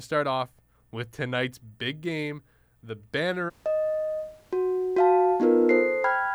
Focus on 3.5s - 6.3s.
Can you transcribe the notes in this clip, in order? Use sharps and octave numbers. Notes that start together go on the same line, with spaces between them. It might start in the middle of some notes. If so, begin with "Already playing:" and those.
D#5
F#4
F#4 F5 A5
B3 D#4 F4 A#4 B4
A4 C5 C7
G5 B5 F6 F#6 G#6